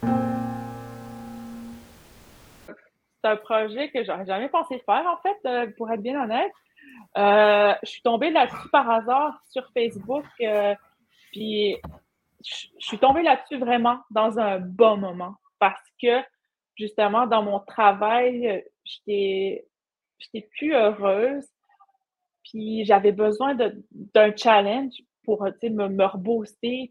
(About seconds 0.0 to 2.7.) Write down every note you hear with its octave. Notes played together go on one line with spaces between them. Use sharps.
A#2 C4